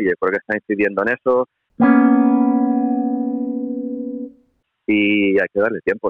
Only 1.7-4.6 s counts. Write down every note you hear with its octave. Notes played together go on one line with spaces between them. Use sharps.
A#3 B3 C#4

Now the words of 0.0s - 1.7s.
Y yo creo que está incidiendo en eso,